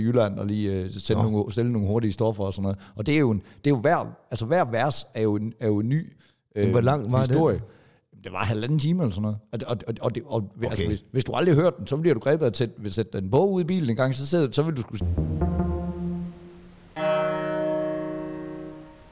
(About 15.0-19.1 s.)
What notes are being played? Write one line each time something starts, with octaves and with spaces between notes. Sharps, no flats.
F2
D#2
F3
F3
D#3 F#3